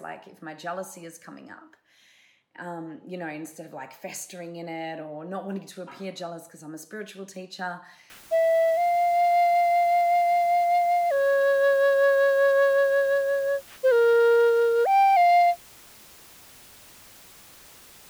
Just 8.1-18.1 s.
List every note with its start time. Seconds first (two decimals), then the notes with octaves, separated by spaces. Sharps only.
8.31 E5
8.77 F5
11.11 C#5
13.83 C5
13.92 A#4
14.86 G5
15.17 F5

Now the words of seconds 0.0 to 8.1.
Like if my jealousy is coming up, um, you know, instead of like festering in it or not wanting to appear jealous because I'm a spiritual teacher,